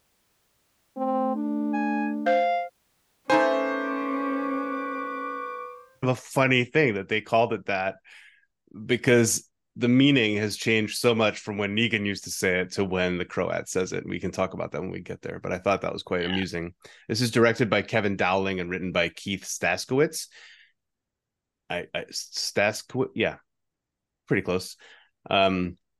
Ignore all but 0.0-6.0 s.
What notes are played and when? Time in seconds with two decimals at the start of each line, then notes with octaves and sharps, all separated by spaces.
0.97 A3 C4
1.35 D4
1.74 G#5
2.26 C5 F5
3.30 A3 C#4 D#4 B4 C5 G#5 C#6 D6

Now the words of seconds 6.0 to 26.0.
of a funny thing that they called it that because the meaning has changed so much from when Negan used to say it to when the Croat says it. We can talk about that when we get there, but I thought that was quite yeah. amusing. This is directed by Kevin Dowling and written by Keith Staskiewicz. I, I Staskiewicz, yeah, pretty close. Um,